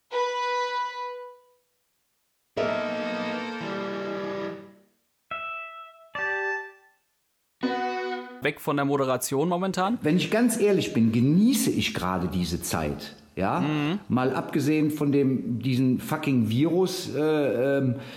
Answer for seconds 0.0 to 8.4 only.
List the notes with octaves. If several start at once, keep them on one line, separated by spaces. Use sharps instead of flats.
B4
A#3 B3 D#4 A4 A#4 C5 E5
E3 G3
E5
G4 D5 A5
B3 F#4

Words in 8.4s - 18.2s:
weg von der Moderation momentan? Wenn ich ganz ehrlich bin, genieße ich gerade diese Zeit. Ja, mal abgesehen von dem diesen fucking Virus, äh, ähm,